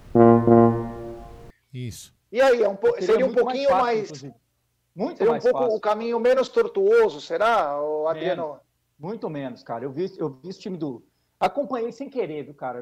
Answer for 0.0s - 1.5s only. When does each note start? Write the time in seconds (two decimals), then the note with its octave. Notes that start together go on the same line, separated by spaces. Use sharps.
0.15 A#2
0.47 A#2